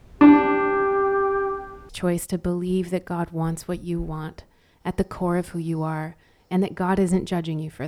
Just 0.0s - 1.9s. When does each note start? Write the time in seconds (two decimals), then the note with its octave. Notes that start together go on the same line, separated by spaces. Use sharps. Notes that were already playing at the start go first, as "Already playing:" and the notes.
0.20 D4 G4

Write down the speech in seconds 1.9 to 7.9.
choice to believe that God wants what you want at the core of who you are and that God isn't judging you for